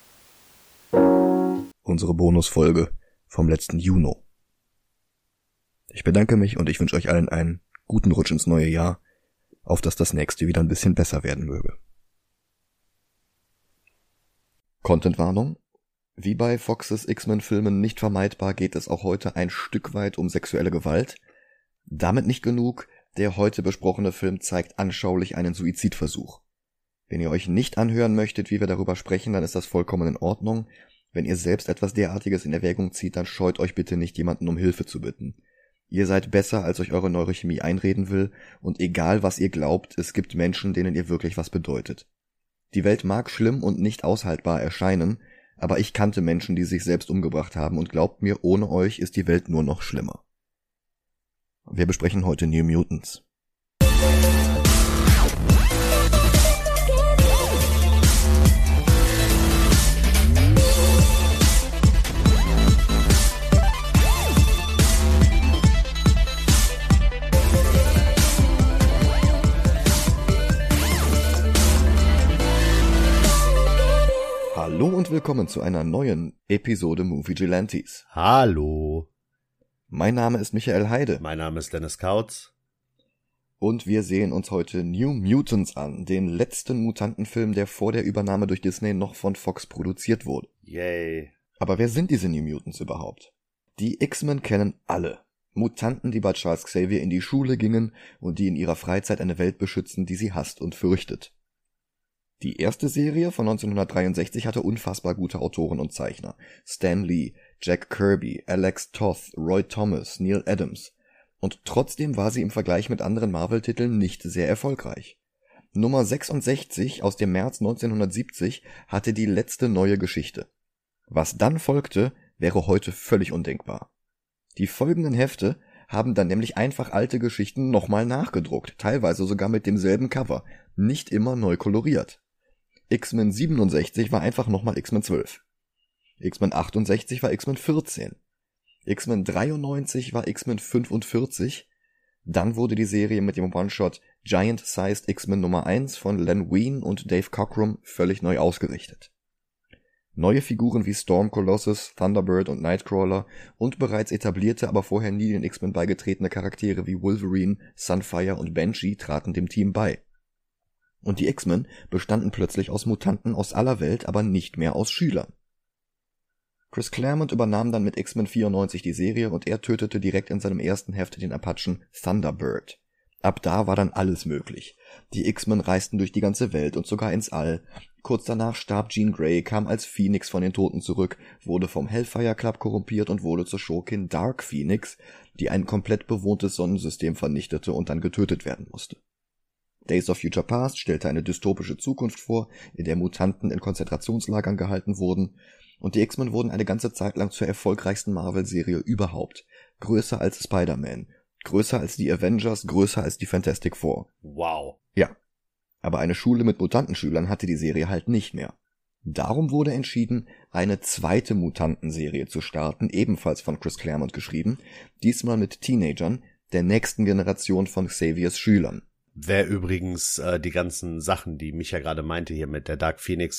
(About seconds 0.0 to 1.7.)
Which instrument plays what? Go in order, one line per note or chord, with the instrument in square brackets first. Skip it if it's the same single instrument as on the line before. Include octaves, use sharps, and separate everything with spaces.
[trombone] F#3 [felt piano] C#4 E4 A#4